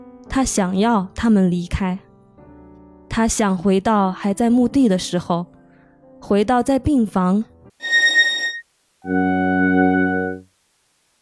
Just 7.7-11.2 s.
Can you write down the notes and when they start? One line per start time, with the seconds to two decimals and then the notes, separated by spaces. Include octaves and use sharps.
7.85 A#6
9.05 F#2 F#5